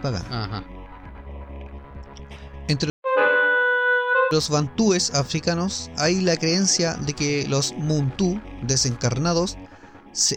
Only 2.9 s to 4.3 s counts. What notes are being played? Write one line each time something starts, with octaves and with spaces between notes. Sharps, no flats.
C5
D4 G#4 B4
C5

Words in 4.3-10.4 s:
los bantúes africanos hay la creencia de que los Muntu desencarnados se-